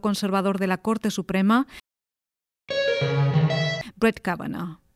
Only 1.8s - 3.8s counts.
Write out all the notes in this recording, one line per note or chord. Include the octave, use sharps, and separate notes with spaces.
C#5
A#4
C#3
D#3
E5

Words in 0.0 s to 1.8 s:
conservador de la Corte Suprema,